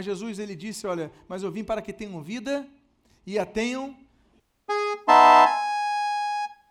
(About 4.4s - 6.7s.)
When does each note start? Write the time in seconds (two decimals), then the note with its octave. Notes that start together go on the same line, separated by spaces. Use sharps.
4.69 G#4 G#5
5.08 B3 D#4 E5 A5 C6
5.45 G#5